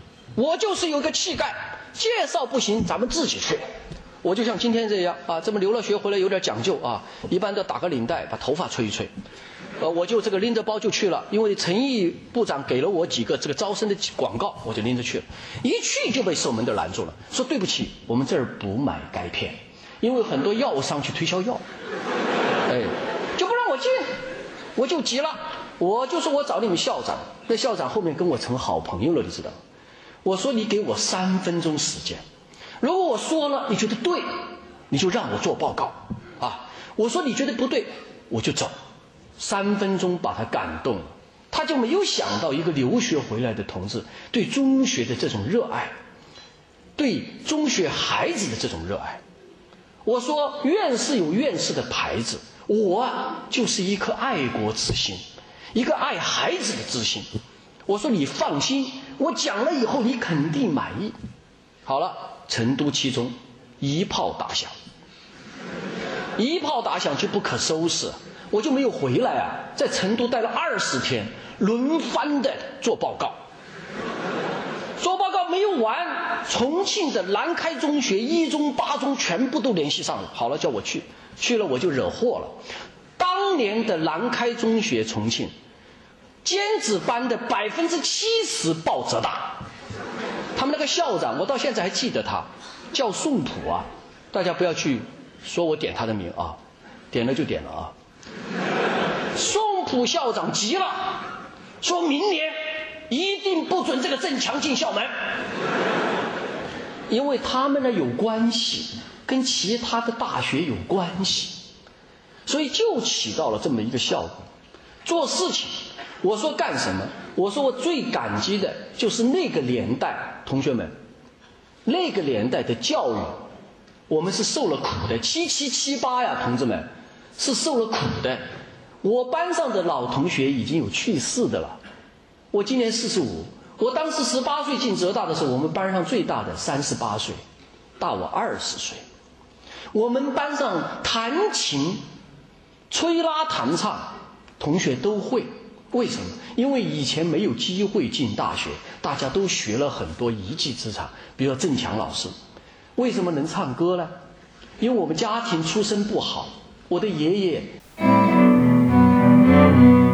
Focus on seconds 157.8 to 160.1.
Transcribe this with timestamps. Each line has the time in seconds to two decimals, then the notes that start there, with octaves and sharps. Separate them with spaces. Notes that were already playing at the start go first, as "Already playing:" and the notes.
157.98 A2 G3 C4 E4
158.27 D3 F#3 B3
158.55 E2 B2 A3
158.84 F#2 F#3 B3
159.13 E2 B2 G3
159.42 F#2 D3 F#3 C4
159.70 B2 F#3 B3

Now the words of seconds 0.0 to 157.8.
我就是有个气概，介绍不行，咱们自己去。我就像今天这样啊，这么留了学回来有点讲究啊，一般都打个领带，把头发吹一吹。呃，我就这个拎着包就去了，因为陈毅部长给了我几个这个招生的广告，我就拎着去了。一去就被守门的拦住了，说对不起，我们这儿不买钙片，因为很多药商去推销药，哎，就不让我进，我就急了，我就说我找你们校长，那校长后面跟我成好朋友了，你知道吗？我说你给我三分钟时间，如果我说了你觉得对，你就让我做报告啊。我说你觉得不对，我就走。三分钟把他感动了，他就没有想到一个留学回来的同志对中学的这种热爱，对中学孩子的这种热爱。我说院士有院士的牌子，我就是一颗爱国之心，一个爱孩子的之心。我说你放心。我讲了以后，你肯定满意。好了，成都七中一炮打响，一炮打响就不可收拾，我就没有回来啊，在成都待了二十天，轮番的做报告。做报告没有完，重庆的南开中学一中、八中全部都联系上了，好了，叫我去，去了我就惹祸了。当年的南开中学重庆。尖子班的百分之七十报浙大，他们那个校长我到现在还记得他，叫宋普啊，大家不要去说我点他的名啊，点了就点了啊。宋普校长急了，说明年一定不准这个郑强进校门，因为他们呢有关系，跟其他的大学有关系，所以就起到了这么一个效果，做事情。我说干什么？我说我最感激的就是那个年代同学们，那个年代的教育，我们是受了苦的。七七七八呀，同志们是受了苦的。我班上的老同学已经有去世的了。我今年四十五，我当时十八岁进浙大的时候，我们班上最大的三十八岁，大我二十岁。我们班上弹琴、吹拉弹唱，同学都会。为什么？因为以前没有机会进大学，大家都学了很多一技之长。比如说郑强老师，为什么能唱歌呢？因为我们家庭出身不好，我的爷爷